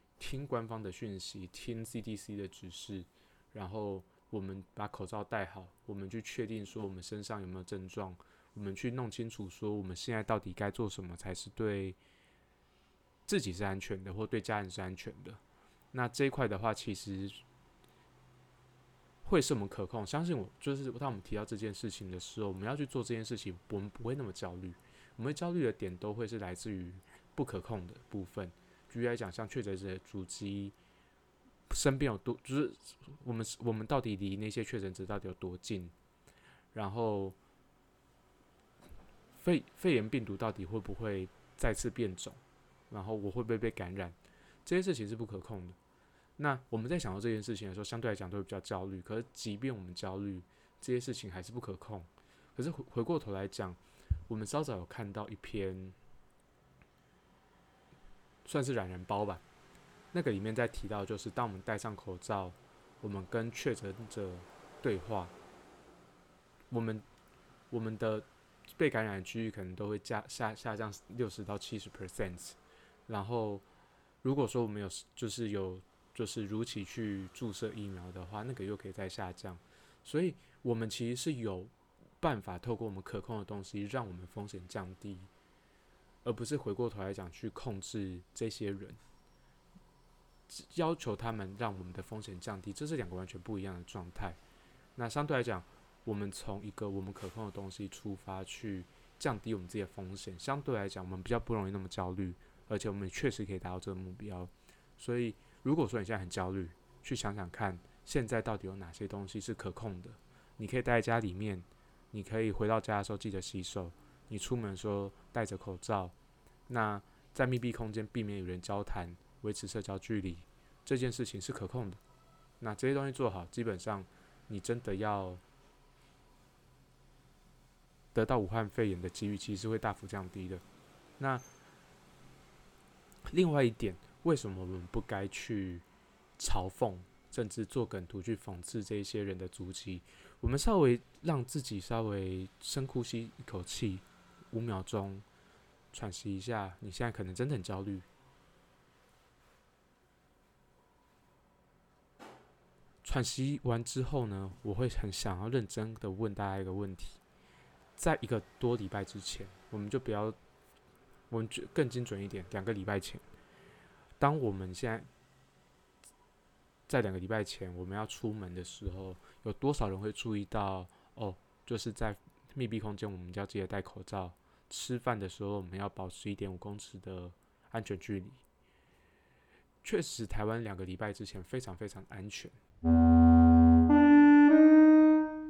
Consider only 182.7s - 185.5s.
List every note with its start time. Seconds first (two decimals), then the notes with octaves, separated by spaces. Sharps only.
182.84 E2
183.89 D4
184.50 D#4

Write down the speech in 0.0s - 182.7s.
听官方的讯息，听 CDC 的指示，然后我们把口罩戴好，我们去确定说我们身上有没有症状。我们去弄清楚，说我们现在到底该做什么才是对自己是安全的，或对家人是安全的。那这一块的话，其实会是我们可控。相信我，就是当我们提到这件事情的时候，我们要去做这件事情，我们不会那么焦虑。我们焦虑的点都会是来自于不可控的部分。举例来讲，像确诊者主机身边有多，就是我们我们到底离那些确诊者到底有多近，然后。肺肺炎病毒到底会不会再次变种？然后我会不会被感染？这些事情是不可控的。那我们在想到这件事情的时候，相对来讲都会比较焦虑。可是，即便我们焦虑，这些事情还是不可控。可是回回过头来讲，我们稍早有看到一篇，算是懒人包吧。那个里面在提到，就是当我们戴上口罩，我们跟确诊者对话，我们我们的。被感染的区域可能都会下下下降六十到七十 percent，然后如果说我们有就是有就是如期去注射疫苗的话，那个又可以再下降，所以我们其实是有办法透过我们可控的东西，让我们风险降低，而不是回过头来讲去控制这些人，要求他们让我们的风险降低，这是两个完全不一样的状态。那相对来讲。我们从一个我们可控的东西出发，去降低我们自己的风险。相对来讲，我们比较不容易那么焦虑，而且我们确实可以达到这个目标。所以，如果说你现在很焦虑，去想想看，现在到底有哪些东西是可控的？你可以待在家里面，你可以回到家的时候记得洗手，你出门的时候戴着口罩。那在密闭空间避免与人交谈，维持社交距离，这件事情是可控的。那这些东西做好，基本上你真的要得到武汉肺炎的几率，其实是会大幅降低的。那另外一点，为什么我们不该去嘲讽，甚至做梗图去讽刺这些人的足迹？我们稍微让自己稍微深呼吸一口气，五秒钟。喘息一下，你现在可能真的很焦虑。喘息完之后呢，我会很想要认真的问大家一个问题：在一个多礼拜之前，我们就不要，我们就更精准一点，两个礼拜前，当我们现在在两个礼拜前我们要出门的时候，有多少人会注意到？哦，就是在密闭空间，我们就要记得戴口罩。吃饭的时候，我们要保持一点五公尺的安全距离。确实，台湾两个礼拜之前非常非常安全，